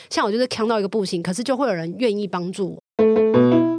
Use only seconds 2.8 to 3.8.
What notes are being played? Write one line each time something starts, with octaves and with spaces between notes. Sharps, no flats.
A3
A3
B2
E4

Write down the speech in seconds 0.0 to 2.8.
像我就是扛到一个不行，可是就会有人愿意帮助我。